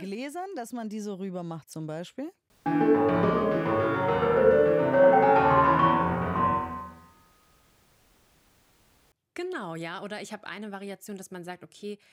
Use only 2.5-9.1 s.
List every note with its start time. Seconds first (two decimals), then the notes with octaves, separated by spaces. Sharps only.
2.66 E3 D4
2.81 A3 D4
2.95 A2
3.09 A#1
3.23 G#3 G#4
3.37 C#4 A4
3.51 E3
3.66 A2
3.80 C#3
3.94 F#3
4.08 D#2 A#4
4.22 E1 B4
4.37 A3 C5
4.51 D4
4.66 E3
4.79 C3
4.93 F#3 C#5
5.04 F#5
5.08 A3
5.13 G5
5.22 C#3 G#5
5.36 D#2 A5
5.50 C#3 C6
5.64 E3 B5
5.79 E2 C#6
5.93 F1
6.07 B2
6.21 F#1
6.36 E2 C6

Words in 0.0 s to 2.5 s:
Gläsern, dass man die so rüber macht zum Beispiel.